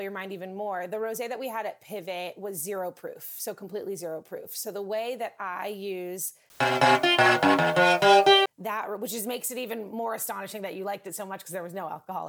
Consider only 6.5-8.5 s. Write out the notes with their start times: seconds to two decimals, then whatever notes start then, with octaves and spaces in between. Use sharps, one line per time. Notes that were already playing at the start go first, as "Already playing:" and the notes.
6.60 B2
6.81 B2
7.03 F4
7.18 A#2
7.43 F#2
7.59 E2
7.76 F3
8.02 G3
8.26 G4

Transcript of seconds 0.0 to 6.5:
your mind even more. The rosé that we had at Pivot was zero proof, so completely zero proof. So the way that I use